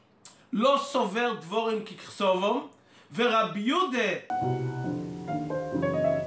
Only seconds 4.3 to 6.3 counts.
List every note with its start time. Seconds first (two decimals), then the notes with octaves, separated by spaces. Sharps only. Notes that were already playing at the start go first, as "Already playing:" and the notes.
Already playing: F#5
4.41 C2 B2
4.84 F2 D3
5.28 D#2 D3 F5
5.50 C5
5.72 F#2 C#3 E3
5.82 C#5
5.94 D#5
6.04 E5